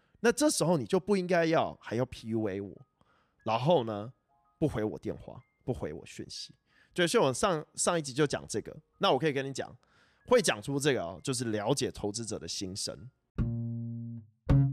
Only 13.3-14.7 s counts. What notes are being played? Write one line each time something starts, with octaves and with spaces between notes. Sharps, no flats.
A#2
C#3